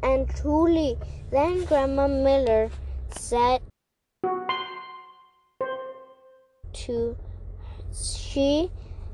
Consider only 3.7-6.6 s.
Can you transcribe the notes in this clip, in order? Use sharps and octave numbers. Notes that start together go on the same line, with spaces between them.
F#4
C6
C5